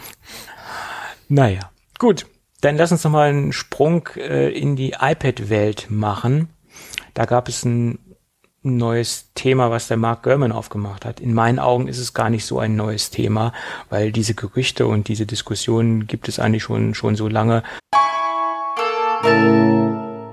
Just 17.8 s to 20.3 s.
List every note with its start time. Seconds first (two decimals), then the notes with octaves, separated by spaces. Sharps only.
17.93 E4 G#5 C#6
18.77 A#3 A4
19.23 A2 C#3 A#4 E5 A5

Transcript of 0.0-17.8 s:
naja, gut. Dann lass uns noch mal einen Sprung äh, in die iPad-Welt machen. Da gab es ein neues Thema, was der Mark Gurman aufgemacht hat. In meinen Augen ist es gar nicht so ein neues Thema, weil diese Gerüchte und diese Diskussionen gibt es eigentlich schon, schon so lange,